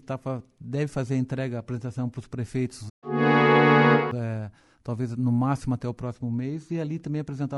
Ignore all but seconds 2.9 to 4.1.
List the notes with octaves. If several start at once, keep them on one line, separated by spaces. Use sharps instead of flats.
D3 A#3 B3 F#4 G#4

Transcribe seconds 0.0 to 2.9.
tá, deve fazer a entrega, a apresentação para os prefeitos